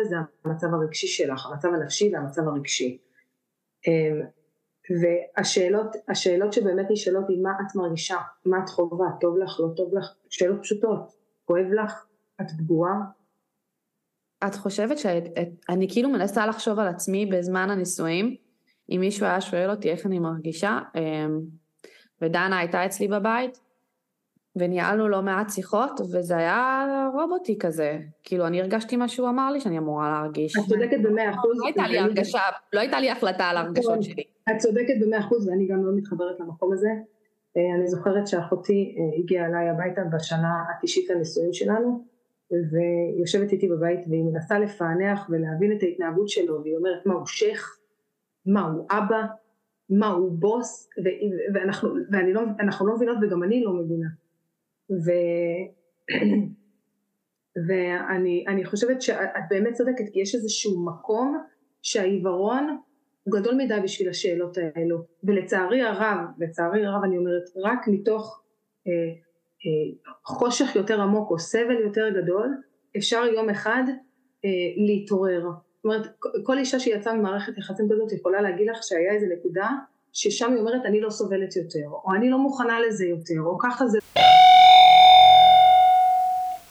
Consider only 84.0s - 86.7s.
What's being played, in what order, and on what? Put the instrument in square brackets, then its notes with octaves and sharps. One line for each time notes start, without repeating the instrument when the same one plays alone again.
[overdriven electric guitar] F5 F#5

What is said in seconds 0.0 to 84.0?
זה המצב הרגשי שלך, המצב הנפשי והמצב הרגשי. אמ, והשאלות, השאלות שבאמת נשאלות היא מה את מרגישה, מה את חובה, טוב לך, לא טוב לך, שאלות פשוטות, כואב לך, את פגועה. את חושבת שאני כאילו מנסה לחשוב על עצמי בזמן הנישואים, אם מישהו היה שואל אותי איך אני מרגישה, אמ, ודנה הייתה אצלי בבית, וניהלנו לא מעט שיחות, וזה היה רובוטי כזה. כאילו, אני הרגשתי מה שהוא אמר לי שאני אמורה להרגיש. את צודקת במאה אחוז. לא הייתה לי הרגשה, לא הייתה לי החלטה על הרגשות. שלי. את צודקת במאה אחוז, ואני גם לא מתחברת למקום הזה. אה, אני זוכרת שאחותי אה, הגיעה אליי הביתה בשנה התשעית לנישואים שלנו, ויושבת איתי בבית והיא מנסה לפענח ולהבין את ההתנהגות שלו, והיא אומרת מה הוא שייח, מה הוא אבא, מה הוא בוס, ואנחנו, ואני לא, לא מבינות וגם אני לא מבינה. ו... ואני חושבת שאת באמת צודקת, כי יש איזשהו מקום שהעיוורון הוא גדול מדי בשביל השאלות האלו, ולצערי הרב, לצערי הרב אני אומרת, רק מתוך אה, חושך יותר עמוק או סבל יותר גדול, אפשר יום אחד אה, להתעורר. זאת אומרת, כל אישה שיצאה ממערכת יחסים כזאת יכולה להגיד לך שהיה איזה נקודה ששם היא אומרת אני לא סובלת יותר, או אני לא מוכנה לזה יותר, או ככה זה